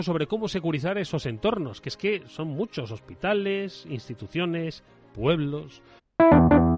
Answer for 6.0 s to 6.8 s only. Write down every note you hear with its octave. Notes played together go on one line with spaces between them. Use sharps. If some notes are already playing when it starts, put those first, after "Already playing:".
E4
E2 D4
E2 D4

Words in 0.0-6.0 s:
sobre cómo securizar esos entornos, que es que son muchos hospitales, instituciones, pueblos.